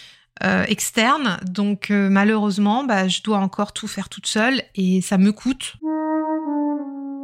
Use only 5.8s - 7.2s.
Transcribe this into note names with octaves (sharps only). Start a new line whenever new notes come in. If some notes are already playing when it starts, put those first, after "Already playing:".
D#4
D4
C#4